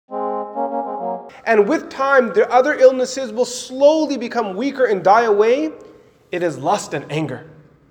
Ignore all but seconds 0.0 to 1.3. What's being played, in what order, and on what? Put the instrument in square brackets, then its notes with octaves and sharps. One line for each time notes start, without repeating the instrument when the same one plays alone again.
[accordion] G#3 C4
A#3 C#4
A#3 C#4
G#3 C4
F#3 A#3